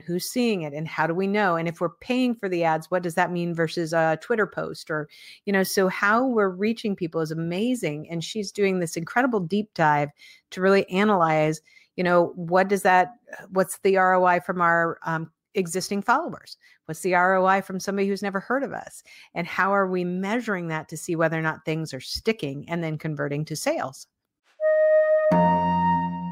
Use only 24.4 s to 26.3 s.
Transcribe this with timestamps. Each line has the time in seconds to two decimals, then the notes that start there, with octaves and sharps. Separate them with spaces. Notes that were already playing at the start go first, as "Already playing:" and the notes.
24.61 D#5
25.32 F2 A#5